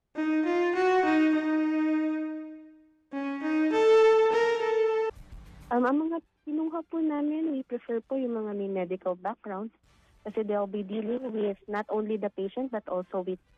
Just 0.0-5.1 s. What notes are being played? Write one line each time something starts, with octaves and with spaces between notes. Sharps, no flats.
D#4
F4
F#4
D#4
D#4
C#4
D#4
A4
A#4
A4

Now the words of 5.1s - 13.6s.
Um, ang mga kinuha po namin, we prefer po yung mga may medical background kasi they'll be dealing with not only the patient but also with